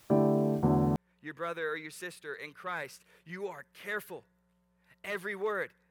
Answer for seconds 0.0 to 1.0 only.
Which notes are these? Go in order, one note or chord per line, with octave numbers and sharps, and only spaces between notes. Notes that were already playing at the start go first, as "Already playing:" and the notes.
D3 A3 E4 G4 D5
E2 D3 F#3 A3